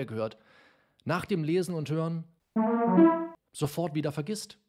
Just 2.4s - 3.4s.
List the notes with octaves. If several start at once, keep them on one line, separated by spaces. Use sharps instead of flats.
A3
A#3
A#3
F#3
E4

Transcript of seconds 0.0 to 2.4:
gehört, nach dem Lesen und Hören